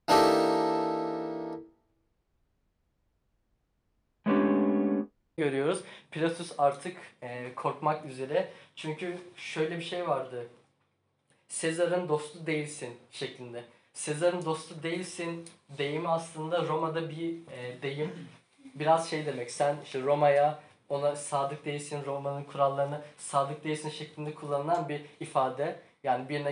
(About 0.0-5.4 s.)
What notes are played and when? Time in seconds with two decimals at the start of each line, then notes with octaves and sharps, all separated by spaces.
0.08 E3 A#3 D4 D#4 G4 A4
4.26 G#3 A3 B3 C#4 D4 G4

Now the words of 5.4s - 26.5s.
görüyoruz. Pilatus artık e, korkmak üzere. Çünkü şöyle bir şey vardı. Sezar'ın dostu değilsin şeklinde. Sezar'ın dostu değilsin deyimi aslında Roma'da bir e, deyim. Biraz şey demek sen işte Roma'ya ona sadık değilsin, Roma'nın kurallarına sadık değilsin şeklinde kullanılan bir ifade. Yani birine